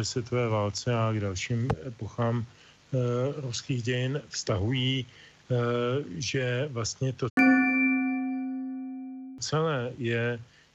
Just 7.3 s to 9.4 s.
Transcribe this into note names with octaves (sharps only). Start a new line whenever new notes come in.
C4 D7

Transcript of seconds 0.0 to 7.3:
světové válce a k dalším epochám ruských dějin vztahují, že vlastně to